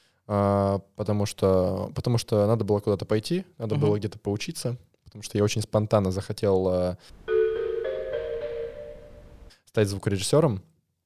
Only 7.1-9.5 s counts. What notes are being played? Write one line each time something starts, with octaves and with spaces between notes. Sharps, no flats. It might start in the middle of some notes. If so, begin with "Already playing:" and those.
F#4 A4
G4 A#4
C5 D#5
A#4 D5
A#4 D5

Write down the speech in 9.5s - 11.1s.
стать звукорежиссером.